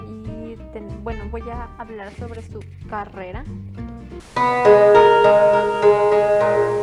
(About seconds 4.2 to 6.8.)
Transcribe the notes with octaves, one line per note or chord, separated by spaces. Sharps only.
B3
G#3
A#4
G#3
A#4
G#3
G#3
A#2